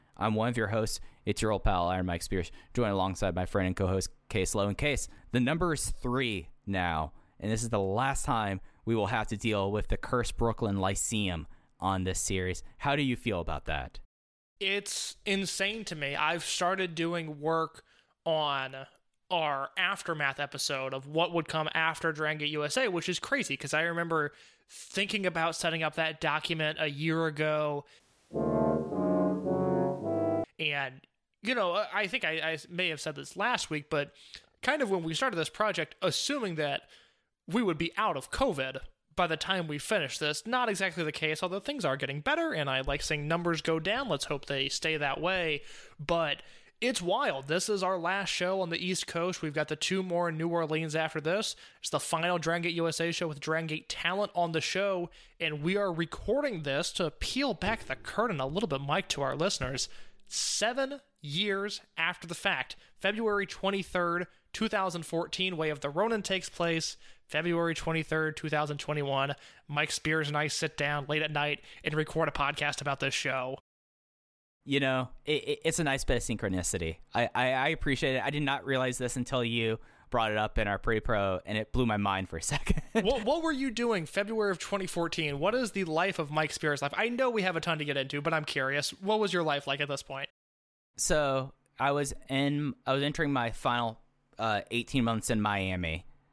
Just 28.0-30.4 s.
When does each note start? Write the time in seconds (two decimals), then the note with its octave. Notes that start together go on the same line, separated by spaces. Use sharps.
28.33 D#2 C#3 F3 A3
28.89 F#2 D3 F3 G#3
29.44 F2 C#3 F#3
29.99 G#2 D#3 G3 B3 E4